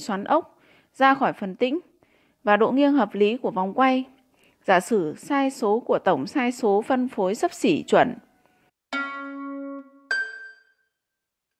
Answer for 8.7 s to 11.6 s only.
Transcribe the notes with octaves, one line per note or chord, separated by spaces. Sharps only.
C#4
G6